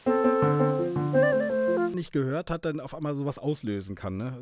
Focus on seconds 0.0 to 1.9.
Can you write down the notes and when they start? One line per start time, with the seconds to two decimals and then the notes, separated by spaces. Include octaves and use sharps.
0.06 C4 A4
0.24 C4
0.42 D3
0.60 C4
0.79 F3
0.96 D3
1.13 C4 C5
1.23 D5
1.32 A3 C5
1.40 D5
1.49 A3 C5
1.67 F3
1.77 F4